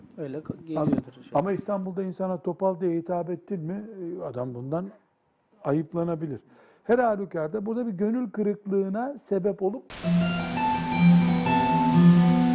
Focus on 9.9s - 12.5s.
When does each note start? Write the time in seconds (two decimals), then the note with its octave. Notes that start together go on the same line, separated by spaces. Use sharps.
10.03 F3 E5
10.21 F5
10.27 B3
10.39 G5
10.51 C3
10.57 A5
10.74 E2 G5
10.92 G5
10.98 F3
11.10 G5
11.21 B3
11.28 G5
11.45 C3 A5
11.69 E2
11.93 F3
12.17 B3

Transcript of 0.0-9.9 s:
Öyle geliyordur hocam. Ama İstanbul'da insana topal diye hitap ettin mi e, adam bundan ayıplanabilir. Her halükarda burada bir gönül kırıklığına sebep olup